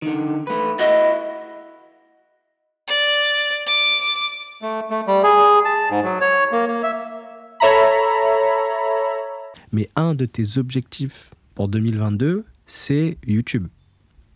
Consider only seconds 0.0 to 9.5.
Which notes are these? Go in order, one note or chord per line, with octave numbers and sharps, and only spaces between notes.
D3 D#3
A3 B4
E4 F#4 D#5
D5
D6
A3
A3
G3
G#4
A5
G#2
F#3
C#5
A#3
A#3
E5
A4 C#5 E5 A#5 B5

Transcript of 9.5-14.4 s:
mais un de tes objectifs pour 2022, c'est YouTube.